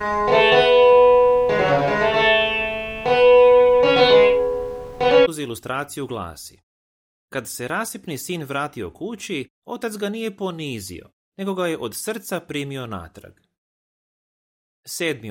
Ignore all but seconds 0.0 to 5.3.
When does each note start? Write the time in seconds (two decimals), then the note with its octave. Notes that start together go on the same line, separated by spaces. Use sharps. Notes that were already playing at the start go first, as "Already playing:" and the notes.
Already playing: G#3
0.28 B3
0.32 A3
0.52 B3
1.49 G#3
1.59 F#3
1.68 C#3
1.79 C#3
1.88 G#3
2.01 A3
2.14 A3
3.06 B3
3.83 C#4
3.96 B3
4.10 G#3
5.01 B3
5.11 C#4